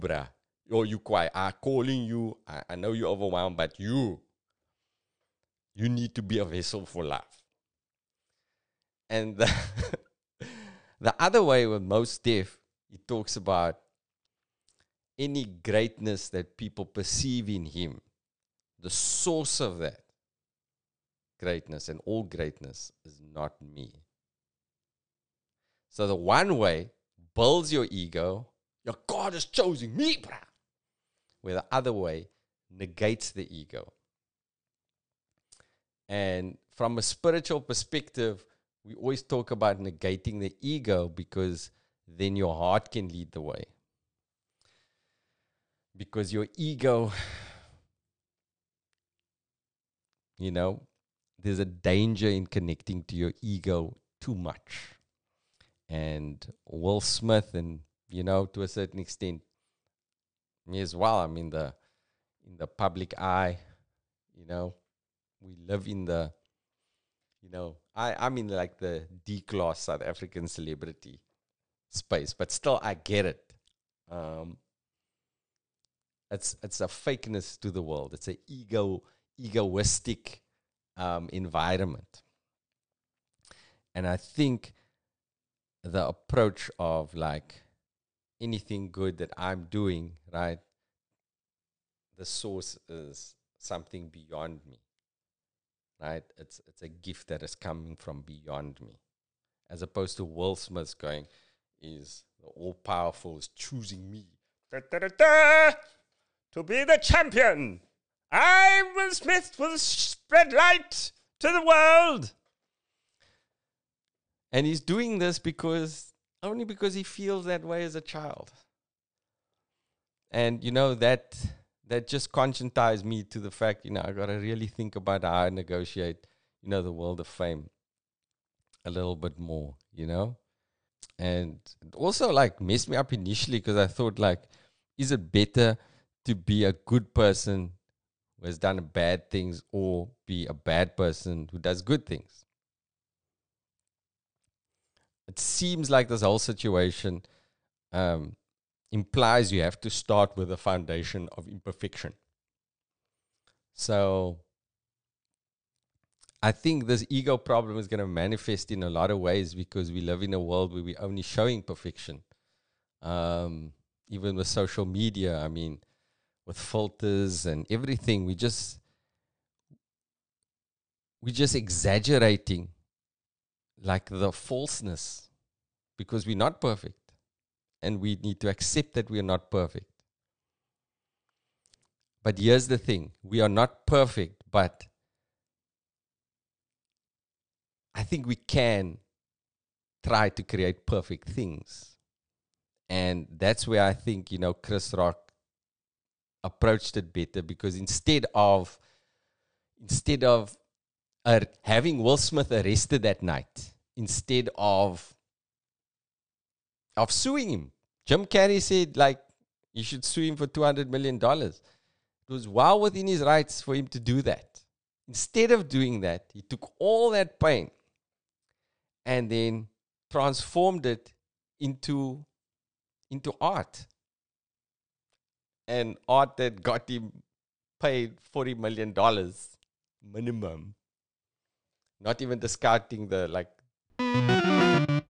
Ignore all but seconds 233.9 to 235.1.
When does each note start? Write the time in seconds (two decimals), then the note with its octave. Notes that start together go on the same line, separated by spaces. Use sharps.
233.99 B3
234.14 B2
234.29 F#3 F#4
234.39 F4
234.44 F#3
234.50 D4
234.58 F3 B3 F4
234.74 D3
234.89 D3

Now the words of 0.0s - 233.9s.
bruh. Or you quiet. I'm calling you. I, I know you're overwhelmed, but you, you need to be a vessel for love. And the, the other way with Mos Def, he talks about any greatness that people perceive in him, the source of that greatness and all greatness is not me. So the one way builds your ego, your God is choosing me, bruh. Where the other way negates the ego. And from a spiritual perspective, we always talk about negating the ego because then your heart can lead the way because your ego, you know, there's a danger in connecting to your ego too much. And Will Smith, and you know, to a certain extent, me as well. I'm in the in the public eye. You know, we live in the, you know, I I'm in like the D class South African celebrity space, but still I get it. Um, it's it's a fakeness to the world. It's an ego egoistic um, environment, and I think the approach of like anything good that I'm doing, right? The source is something beyond me, right? It's it's a gift that is coming from beyond me, as opposed to Will Smith going, "Is the all powerful is choosing me." Da, da, da, to be the champion. I, Will Smith, will spread light to the world. And he's doing this because only because he feels that way as a child. And you know that that just conscientized me to the fact, you know, I gotta really think about how I negotiate, you know, the world of fame a little bit more, you know? and also like messed me up initially because I thought like, is it better to be a good person who has done bad things or be a bad person who does good things? It seems like this whole situation um, implies you have to start with a foundation of imperfection. So I think this ego problem is going to manifest in a lot of ways because we live in a world where we're only showing perfection. Um, even with social media, I mean, with filters and everything, we just we're just exaggerating like the falseness because we're not perfect and we need to accept that we are not perfect. But here's the thing we are not perfect, but I think we can try to create perfect things. And that's where I think, you know, Chris Rock approached it better because instead of instead of uh, having Will Smith arrested that night, instead of of suing him, Jim Carrey said like you should sue him for two hundred million dollars. It was well within his rights for him to do that. Instead of doing that, he took all that pain and then transformed it into into art and art that got him paid 40 million dollars minimum. Not even discounting the like